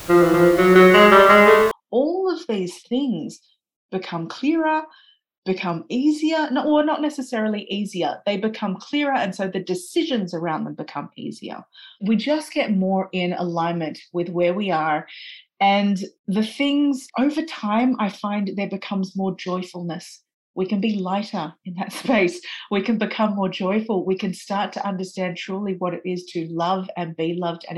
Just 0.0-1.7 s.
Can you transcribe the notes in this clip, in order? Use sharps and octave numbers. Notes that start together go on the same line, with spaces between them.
F3
E3
F3
F#3
F#3
G#3
G3
G#3
A3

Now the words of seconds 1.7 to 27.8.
All of these things become clearer, become easier, no, or not necessarily easier. They become clearer, and so the decisions around them become easier. We just get more in alignment with where we are And the things over time, I find there becomes more joyfulness. We can be lighter in that space. We can become more joyful. We can start to understand truly what it is to love and be loved and